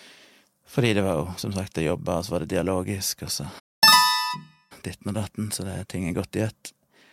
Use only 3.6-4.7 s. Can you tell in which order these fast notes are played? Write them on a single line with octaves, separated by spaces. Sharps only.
A5 D#6 B5